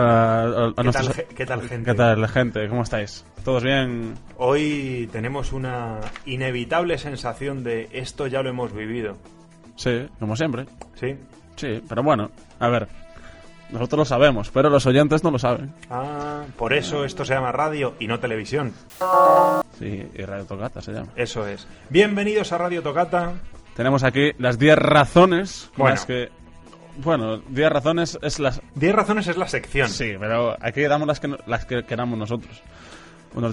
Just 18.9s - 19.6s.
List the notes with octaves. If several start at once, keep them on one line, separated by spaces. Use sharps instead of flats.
F#3
F3
D#3
F3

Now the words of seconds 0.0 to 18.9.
a- a- ¿Qué nuestros- tal, qué tal, gente? ¿Qué tal, gente? ¿Cómo estáis? ¿Todos bien? Hoy tenemos una inevitable sensación de esto ya lo hemos vivido. Sí, como siempre. ¿Sí? Sí, pero bueno, a ver. Nosotros lo sabemos, pero los oyentes no lo saben. Ah, por eso esto se llama radio y no televisión.